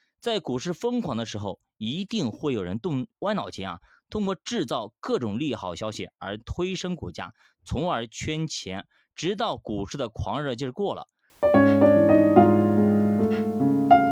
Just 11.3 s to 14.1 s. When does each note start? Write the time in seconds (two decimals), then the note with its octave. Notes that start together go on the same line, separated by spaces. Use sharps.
11.43 D5
11.54 G#2 C#4 C#5
11.81 D4 D5
11.96 E3
12.09 D#4 D#5
12.36 G#2 F4 F5
12.77 G#3
13.19 A3
13.60 C#3
13.91 F5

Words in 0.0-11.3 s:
在股市疯狂的时候，一定会有人动歪脑筋啊，通过制造各种利好消息而推升股价，从而圈钱，直到股市的狂热劲儿过了，